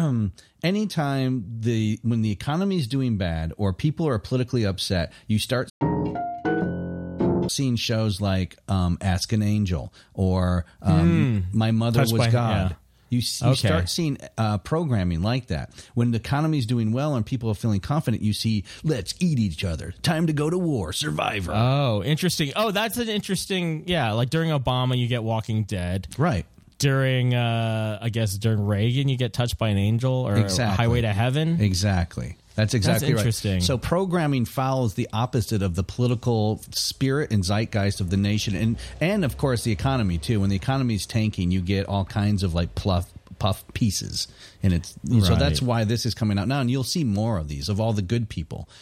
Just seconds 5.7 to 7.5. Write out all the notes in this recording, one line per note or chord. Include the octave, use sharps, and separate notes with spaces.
E1 B1 D3 A#5
F5
G#2 E3 G#4 A#4 F#5 F#6
F1
F#1 C2 F2 A#2 F3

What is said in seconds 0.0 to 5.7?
anytime the when the economy is doing bad or people are politically upset, you start